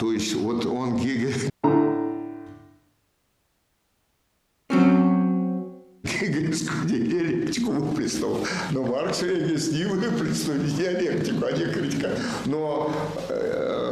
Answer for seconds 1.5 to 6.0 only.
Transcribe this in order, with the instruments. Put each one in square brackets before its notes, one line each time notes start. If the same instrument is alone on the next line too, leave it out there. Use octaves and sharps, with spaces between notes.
[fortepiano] A2 D3 A#5
[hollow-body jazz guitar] F#3 C4 C#4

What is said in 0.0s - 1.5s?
то есть вот он Гегель,